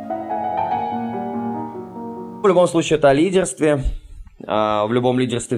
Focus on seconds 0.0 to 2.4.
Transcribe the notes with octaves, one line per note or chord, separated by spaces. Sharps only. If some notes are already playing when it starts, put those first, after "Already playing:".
Already playing: A2 C#4 D#5 F5
E4 E5 F#5
A3 F#5 G#5
F#5 G#5
F3
G5 A5
A#3 F#5 G#5
A#2
G3
A#2
D#4
F#3
A#3
F#3